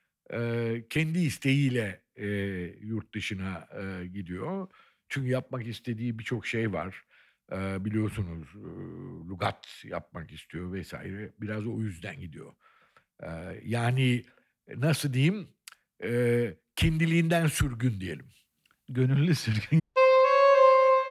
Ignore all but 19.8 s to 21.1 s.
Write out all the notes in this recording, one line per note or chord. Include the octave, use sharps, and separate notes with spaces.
C5
C#5
C5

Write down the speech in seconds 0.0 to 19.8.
e, kendi isteğiyle e, yurt dışına e, gidiyor. Çünkü yapmak istediği birçok şey var. E, biliyorsunuz e, lugat yapmak istiyor vesaire. Biraz o yüzden gidiyor. E, yani nasıl diyeyim e, kendiliğinden sürgün diyelim. Gönüllü sürgün.